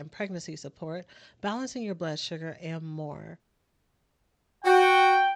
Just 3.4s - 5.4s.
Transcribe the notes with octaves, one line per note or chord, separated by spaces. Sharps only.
F#4 G5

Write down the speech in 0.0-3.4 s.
and pregnancy support, balancing your blood sugar, and more.